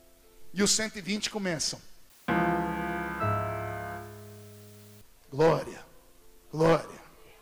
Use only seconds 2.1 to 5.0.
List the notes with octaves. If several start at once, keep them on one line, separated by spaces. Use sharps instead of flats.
C#2 E3 F3
G#2 E5 E6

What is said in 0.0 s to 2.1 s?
E os 120 começam: